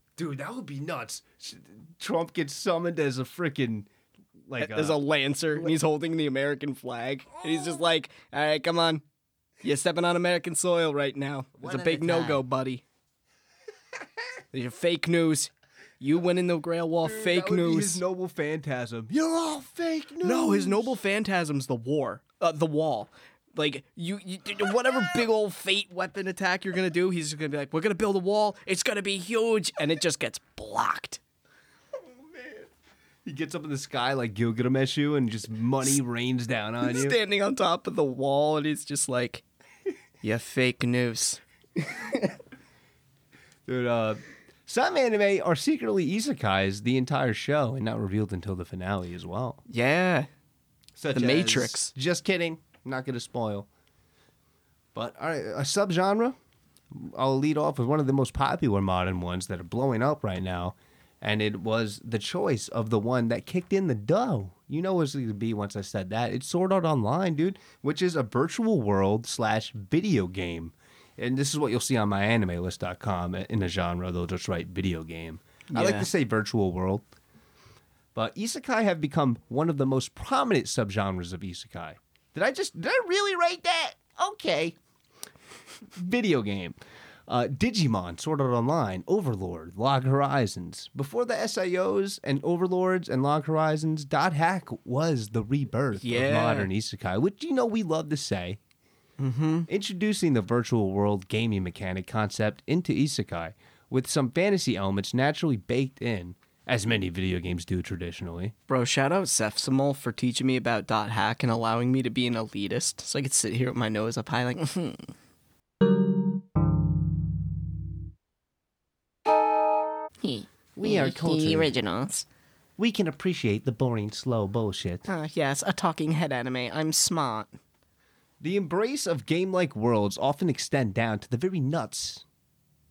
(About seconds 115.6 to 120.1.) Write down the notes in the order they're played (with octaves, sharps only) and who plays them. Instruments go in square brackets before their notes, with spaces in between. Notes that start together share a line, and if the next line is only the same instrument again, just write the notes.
[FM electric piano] D3 F#3 G3 A#4
C2 G2 D3 E3
[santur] D#4 A4 [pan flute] G#5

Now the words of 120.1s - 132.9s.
We are the cultured. originals. We can appreciate the boring, slow bullshit. uh, yes, a talking head anime. I'm smart. The embrace of game like worlds often extend down to the very nuts